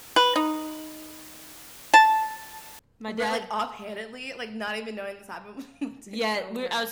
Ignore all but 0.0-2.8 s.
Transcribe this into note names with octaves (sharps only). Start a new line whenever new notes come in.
B4
D#4
A5